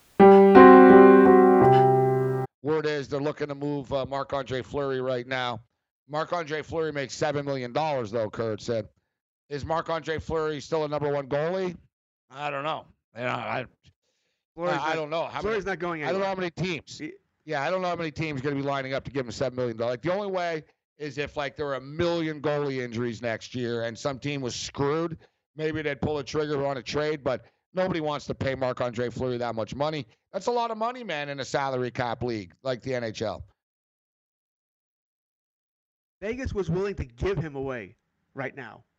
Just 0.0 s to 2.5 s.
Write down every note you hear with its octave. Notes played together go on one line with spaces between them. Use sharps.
G3
C4 F#4
G3
C4 F#4
C3